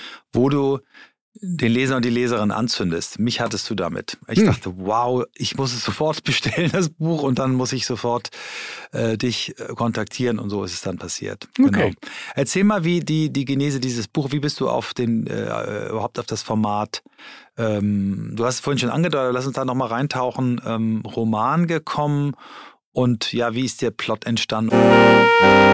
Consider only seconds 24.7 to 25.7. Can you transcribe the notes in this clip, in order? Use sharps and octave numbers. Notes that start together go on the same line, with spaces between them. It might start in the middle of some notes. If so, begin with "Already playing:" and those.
Already playing: A#2 G3 C4
A#4
G2 G3 C4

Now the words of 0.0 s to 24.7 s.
wo du den Leser und die Leserin anzündest. Mich hattest du damit. Ich hm. dachte, wow, ich muss es sofort bestellen, das Buch, und dann muss ich sofort äh, dich äh, kontaktieren und so ist es dann passiert. Okay. Genau. Erzähl mal, wie die, die Genese dieses Buch, wie bist du auf den, äh, überhaupt auf das Format, ähm, du hast es vorhin schon angedeutet, lass uns da nochmal reintauchen, ähm, Roman gekommen und ja, wie ist der Plot entstanden?